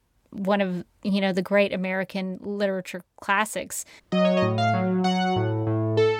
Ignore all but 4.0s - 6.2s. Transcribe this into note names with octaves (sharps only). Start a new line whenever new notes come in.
F#3 D#5
C#5
D#5
A2
F5
F#3
F#3 F#5
A2
A2
A4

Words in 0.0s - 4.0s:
one of you know the great American literature classics,